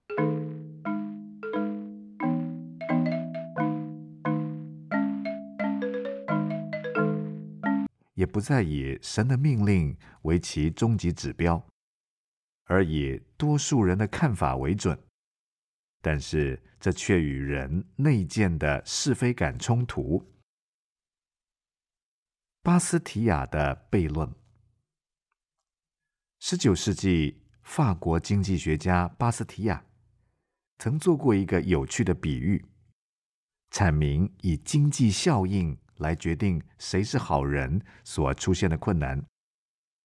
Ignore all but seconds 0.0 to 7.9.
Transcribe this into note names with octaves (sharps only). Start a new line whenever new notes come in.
G#4
D#3 A3 D#4 A4
G#3 D#4
A4
G#3 D#4 B4
E3 B3 D#4
E5
E3 B3 D#4 D#5
D#5
E5
E5
D#3 A3 D#4
D#3 A3 D#4
G#3 C#4 D#5
E5
G#3 C#4 D#5
B4
B4
C#5
D#3 G#3 D#4 D#5
E5
D#5
B4
D#3 G#3 D#4 A4
G#3 C#4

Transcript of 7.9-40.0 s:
也不再以神的命令为其终极指标，而以多数人的看法为准。但是这却与人内建的是非感冲突。巴斯提亚的悖论。十九世纪，法国经济学家巴斯提亚曾做过一个有趣的比喻，阐明以经济效应来决定谁是好人所出现的困难。